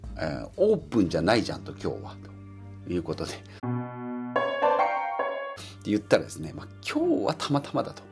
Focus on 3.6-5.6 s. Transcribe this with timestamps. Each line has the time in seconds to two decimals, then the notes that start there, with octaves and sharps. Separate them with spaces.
3.63 B2
4.36 C#5
4.62 B4 C5 D5 A5
4.79 F5 G5 A#5 C#6 C7 C#7
5.19 C#5